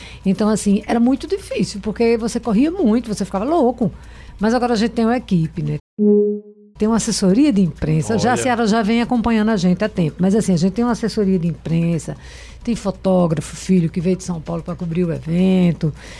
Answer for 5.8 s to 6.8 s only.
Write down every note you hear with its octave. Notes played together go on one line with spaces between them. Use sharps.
G#3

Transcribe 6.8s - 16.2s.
Tem uma assessoria de imprensa. Olha. Já a senhora já vem acompanhando a gente há tempo. Mas assim, a gente tem uma assessoria de imprensa, tem fotógrafo, filho, que veio de São Paulo para cobrir o evento.